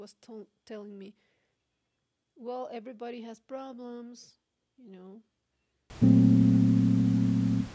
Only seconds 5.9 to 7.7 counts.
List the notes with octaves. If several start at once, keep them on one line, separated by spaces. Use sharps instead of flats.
A#2 F#3 A3 A#3 C4